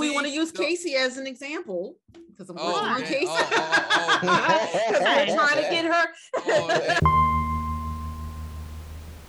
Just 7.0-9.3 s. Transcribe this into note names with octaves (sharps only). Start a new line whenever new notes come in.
D#2 C6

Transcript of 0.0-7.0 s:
we want to use Casey as an example because I'm oh, on Casey. Oh, oh, oh, oh I'm trying to get her. Oh,